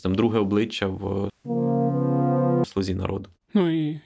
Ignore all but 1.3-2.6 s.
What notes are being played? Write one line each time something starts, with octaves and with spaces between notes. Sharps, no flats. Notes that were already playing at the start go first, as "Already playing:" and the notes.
C#3 F3 A#3
B3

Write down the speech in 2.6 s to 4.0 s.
слузі народу. Ну і